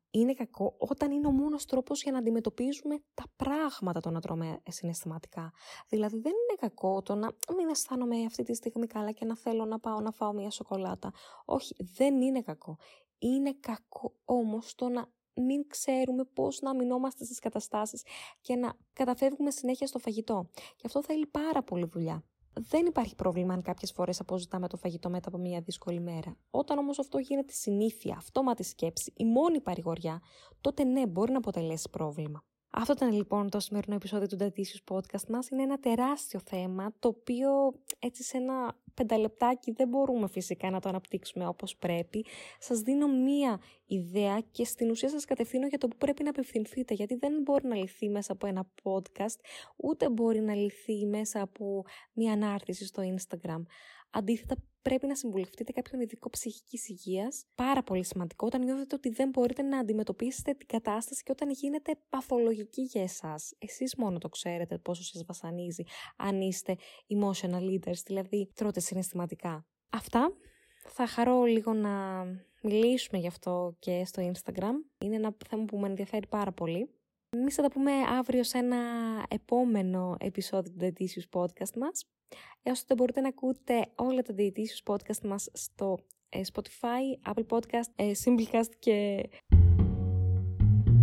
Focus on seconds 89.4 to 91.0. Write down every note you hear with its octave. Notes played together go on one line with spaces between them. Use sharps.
F2
F#2
G#2
A#2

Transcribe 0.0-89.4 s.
Είναι κακό όταν είναι ο μόνος τρόπος για να αντιμετωπίζουμε τα πράγματα το να τρώμε συναισθηματικά. Δηλαδή δεν είναι κακό το να μην αισθάνομαι αυτή τη στιγμή καλά και να θέλω να πάω να φάω μια σοκολάτα. Όχι, δεν είναι κακό. Είναι κακό όμως το να μην ξέρουμε πώς να αμυνόμαστε στις καταστάσεις και να καταφεύγουμε συνέχεια στο φαγητό. Και αυτό θέλει πάρα πολύ δουλειά. Δεν υπάρχει πρόβλημα αν κάποιες φορές αποζητάμε το φαγητό μετά από μια δύσκολη μέρα. Όταν όμως αυτό γίνεται συνήθεια, αυτόματη σκέψη, η μόνη παρηγοριά, τότε ναι, μπορεί να αποτελέσει πρόβλημα. Αυτό ήταν λοιπόν το σημερινό επεισόδιο του Datisius Podcast μας. Είναι ένα τεράστιο θέμα, το οποίο έτσι σε ένα πενταλεπτάκι δεν μπορούμε φυσικά να το αναπτύξουμε όπως πρέπει. Σας δίνω μία ιδέα και στην ουσία σας κατευθύνω για το που πρέπει να απευθυνθείτε, γιατί δεν μπορεί να λυθεί μέσα από ένα podcast, ούτε μπορεί να λυθεί μέσα από μία ανάρτηση στο Instagram. Αντίθετα, πρέπει να συμβουλευτείτε κάποιον ειδικό ψυχικής υγείας. Πάρα πολύ σημαντικό όταν νιώθετε ότι δεν μπορείτε να αντιμετωπίσετε την κατάσταση και όταν γίνεται παθολογική για εσάς. Εσείς μόνο το ξέρετε πόσο σας βασανίζει αν είστε emotional leaders, δηλαδή τρώτε συναισθηματικά. Αυτά. Θα χαρώ λίγο να μιλήσουμε γι' αυτό και στο Instagram. Είναι ένα θέμα που με ενδιαφέρει πάρα πολύ. Εμείς θα τα πούμε αύριο σε ένα επόμενο επεισόδιο του Detitious Podcast μας. Έως τότε μπορείτε να ακούτε όλα τα Dietitious podcast μας στο ε, Spotify, Apple Podcast, ε, Simplecast και